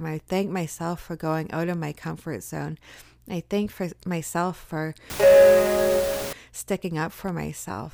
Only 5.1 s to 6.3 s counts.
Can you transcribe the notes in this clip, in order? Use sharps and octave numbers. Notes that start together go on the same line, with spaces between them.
F#3 G#3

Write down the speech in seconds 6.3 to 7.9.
sticking up for myself,